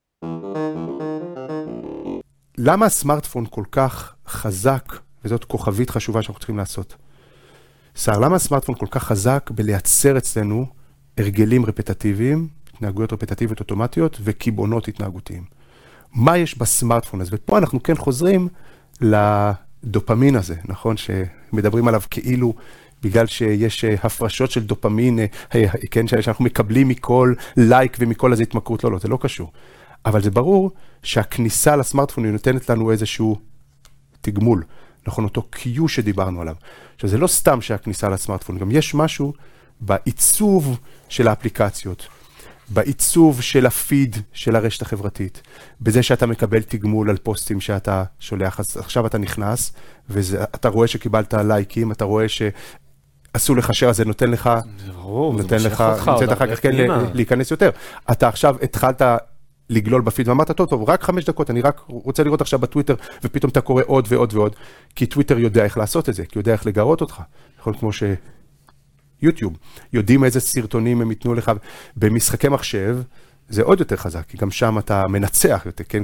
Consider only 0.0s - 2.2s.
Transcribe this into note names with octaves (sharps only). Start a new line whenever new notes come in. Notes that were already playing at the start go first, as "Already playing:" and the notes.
E2
G2
D#3
E2
C#2
D#3
F3
C3
D#3
A#1
D1
F#1